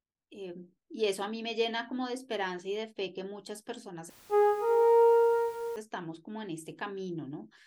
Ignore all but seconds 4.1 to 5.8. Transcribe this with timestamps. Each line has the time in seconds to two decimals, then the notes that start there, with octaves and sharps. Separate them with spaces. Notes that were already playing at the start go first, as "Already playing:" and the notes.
4.31 G#4
4.62 A#4